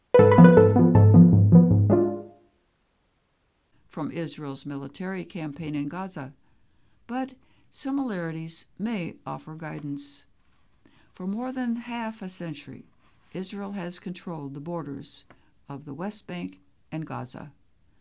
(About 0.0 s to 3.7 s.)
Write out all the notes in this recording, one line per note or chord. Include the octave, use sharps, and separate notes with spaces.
B4
G#2 A4
B4
F3 B3
B4
G#2 A4
F3 B3
G#2 A4
F3 B3
G#2
F3 B3
G#2
G#3 D4 F4